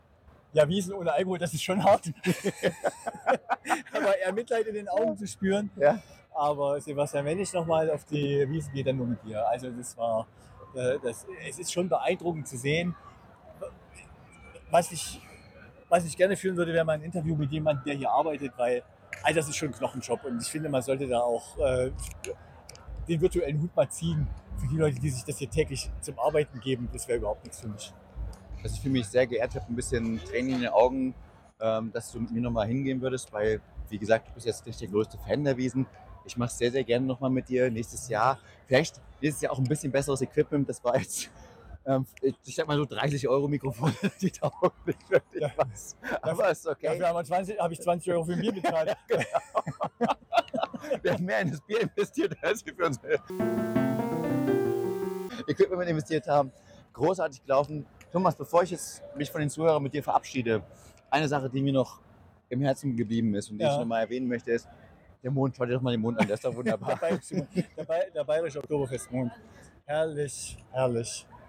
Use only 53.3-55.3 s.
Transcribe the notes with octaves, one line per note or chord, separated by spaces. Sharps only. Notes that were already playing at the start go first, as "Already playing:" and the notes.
Already playing: F#3
A#2 A3
A#2 A3
C3 A3
C3
A#3
E3
D4
C3
A#2 G4
A#2
F#3
F#3